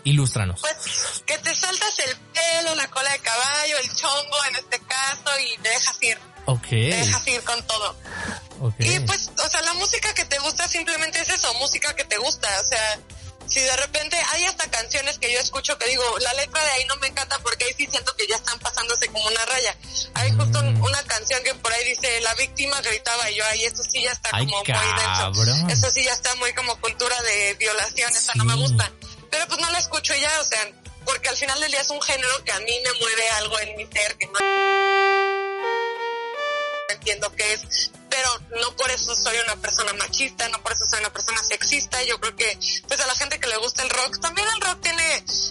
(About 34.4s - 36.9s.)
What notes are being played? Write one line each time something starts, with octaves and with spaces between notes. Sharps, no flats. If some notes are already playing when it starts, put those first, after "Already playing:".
Already playing: G4
A#4
A#4
D5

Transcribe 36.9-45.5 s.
entiendo qué es, pero no por eso soy una persona machista, no por eso soy una persona sexista, yo creo que pues a la gente que le gusta el rock, también el rock tiene